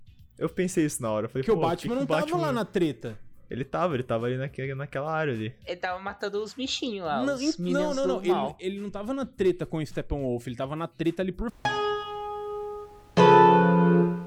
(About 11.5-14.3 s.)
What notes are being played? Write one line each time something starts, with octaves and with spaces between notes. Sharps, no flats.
G#4
C#3 F3 A4 B4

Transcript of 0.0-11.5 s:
Eu pensei isso na hora. Eu falei, Porque o Batman que não que o tava Batman- lá na treta. Ele tava, ele tava ali naque, naquela área ali. Ele tava matando os bichinhos lá, Não, os não, não, não. Ele, ele não tava na treta com o Steppenwolf, ele tava na treta ali por